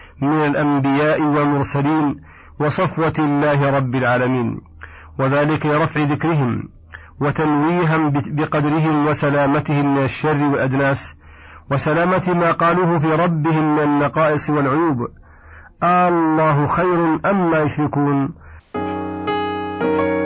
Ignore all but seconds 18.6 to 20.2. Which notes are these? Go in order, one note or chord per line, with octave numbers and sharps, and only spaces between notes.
F#2 D#3 F#3 C#4 G#4
G#4
F#2 D#3 F#3 C#4 A#4
C#5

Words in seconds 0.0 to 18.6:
من الأنبياء والمرسلين وصفوة الله رب العالمين. وذلك لرفع ذكرهم وتنويها بقدرهم وسلامتهم من الشر والأجناس وسلامة ما قالوه في ربهم من النقائص والعيوب. آه الله خير أما ما يشركون.